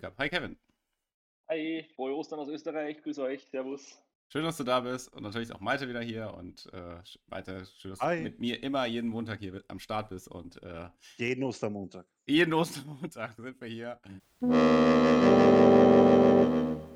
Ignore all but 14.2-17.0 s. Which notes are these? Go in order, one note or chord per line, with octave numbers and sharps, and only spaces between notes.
D#2 B3
A2 G3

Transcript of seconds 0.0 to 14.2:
Cup. Hi, Kevin. Hi, frohe Ostern aus Österreich. Grüß euch. Servus. Schön, dass du da bist und natürlich auch Malte wieder hier und äh, Malte, schön, dass Hi. du mit mir immer jeden Montag hier am Start bist und äh, jeden Ostermontag. Jeden Ostermontag sind wir hier